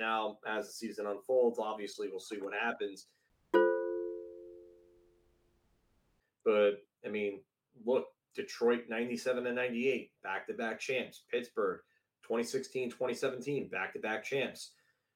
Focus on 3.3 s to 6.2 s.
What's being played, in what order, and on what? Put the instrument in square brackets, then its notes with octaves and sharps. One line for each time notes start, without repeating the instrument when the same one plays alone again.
[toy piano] F4 A4 C5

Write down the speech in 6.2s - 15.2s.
But I mean, look, Detroit 97 and 98, back to back champs. Pittsburgh 2016, 2017, back to back champs.